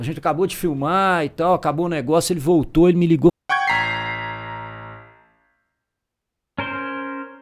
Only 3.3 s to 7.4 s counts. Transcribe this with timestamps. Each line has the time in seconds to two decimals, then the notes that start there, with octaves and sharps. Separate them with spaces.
3.49 F#5 G5 C#6 G6 G#6
3.67 A1 A#5 B6 C7
6.58 C#4 A#4 C5 C6